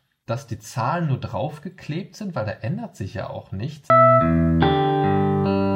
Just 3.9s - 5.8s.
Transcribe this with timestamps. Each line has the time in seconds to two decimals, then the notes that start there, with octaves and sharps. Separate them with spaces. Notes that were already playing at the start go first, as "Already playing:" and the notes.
Already playing: B2 E5
4.21 E2
4.62 D3 G4
5.04 G2
5.46 G3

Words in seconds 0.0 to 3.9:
dass die Zahlen nur draufgeklebt sind, weil da ändert sich ja auch nichts.